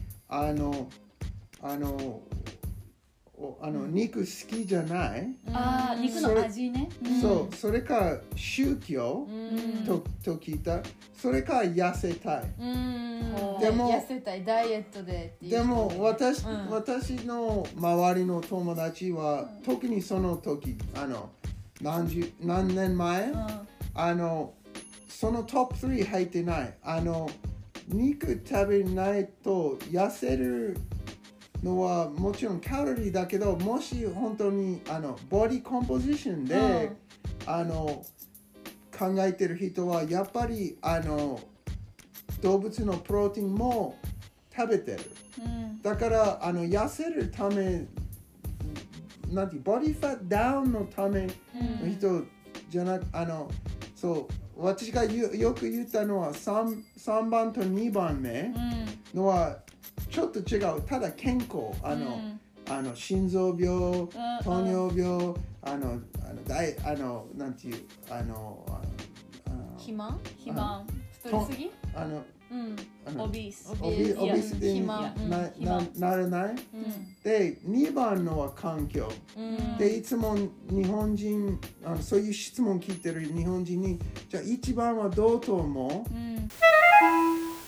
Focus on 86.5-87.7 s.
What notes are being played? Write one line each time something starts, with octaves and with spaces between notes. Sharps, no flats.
E5
D#5
F5
G#5
E4